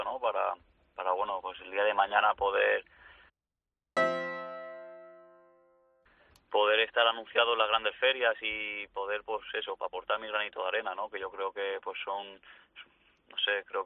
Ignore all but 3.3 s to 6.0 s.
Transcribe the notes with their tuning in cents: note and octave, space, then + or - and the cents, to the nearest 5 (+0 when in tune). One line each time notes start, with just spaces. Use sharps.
F3 +0 C4 +0 E5 -20